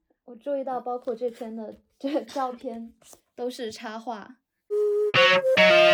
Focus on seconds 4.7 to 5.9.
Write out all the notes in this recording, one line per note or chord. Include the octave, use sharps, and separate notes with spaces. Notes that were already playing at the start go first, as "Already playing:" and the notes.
Already playing: G#4
F#3 C5
C#5
C5
F#3 D#5
F3